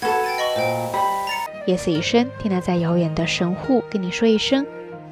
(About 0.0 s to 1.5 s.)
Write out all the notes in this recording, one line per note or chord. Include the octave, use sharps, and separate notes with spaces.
F#4 A4 B4 G#6 E7
G5 A6 D#7
D#5 B5 C#6
A#2 C5 G5
G3 B5
A#5 A6 C#7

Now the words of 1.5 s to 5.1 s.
夜色已深，Tina 在遥远的神户跟你说一声